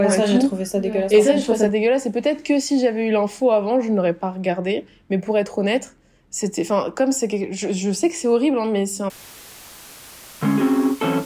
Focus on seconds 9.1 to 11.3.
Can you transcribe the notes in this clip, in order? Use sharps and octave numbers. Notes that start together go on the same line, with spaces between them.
D3 G#3 C#4
C4 C#4 F#4 G#4
F#2 E3 C4 C#4 A4